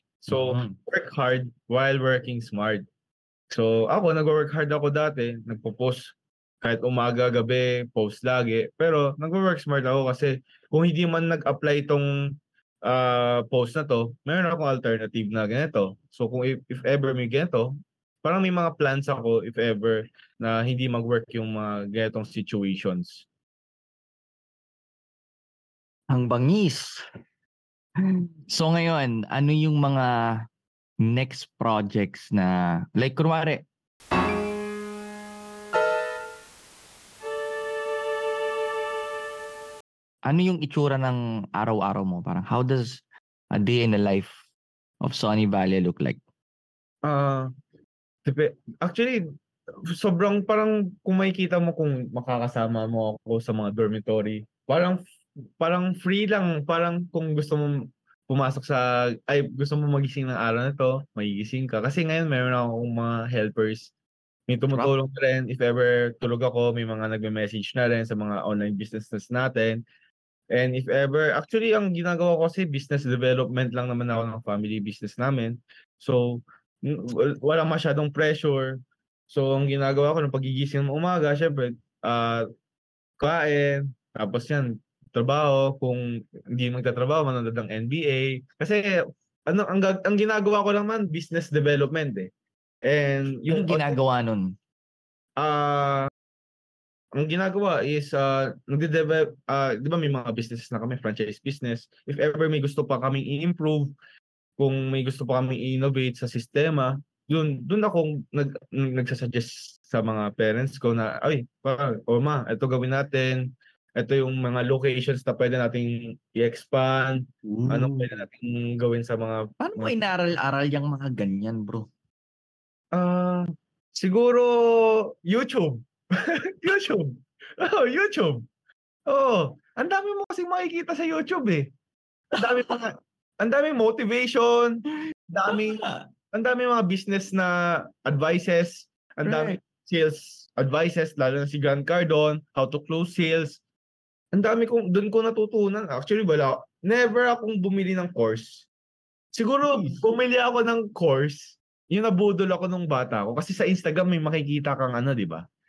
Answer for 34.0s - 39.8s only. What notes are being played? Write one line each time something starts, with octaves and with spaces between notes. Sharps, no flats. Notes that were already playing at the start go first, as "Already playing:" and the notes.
B1 F2 F#4 C#6 E7
G#3 D7
A4 B4 D#5 A5 E6 F6
A4 D5